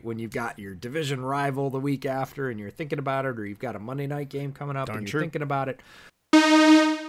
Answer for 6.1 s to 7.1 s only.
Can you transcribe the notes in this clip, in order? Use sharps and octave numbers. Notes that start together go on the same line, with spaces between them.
D#4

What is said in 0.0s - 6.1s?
When you've got your division rival the week after, and you're thinking about it, or you've got a Monday night game coming up, Darn and you're true. thinking about it